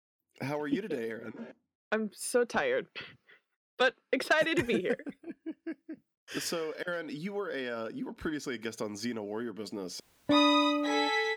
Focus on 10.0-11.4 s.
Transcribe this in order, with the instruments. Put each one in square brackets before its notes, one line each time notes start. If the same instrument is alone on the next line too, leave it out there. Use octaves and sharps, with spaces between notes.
[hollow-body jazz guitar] D4 [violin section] B5 D#6
[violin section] A4 G#5 B6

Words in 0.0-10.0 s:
How are you today, Aaron? I'm so tired, but excited to be here. so, Aaron, you were a uh, you were previously a guest on Xena Warrior Business,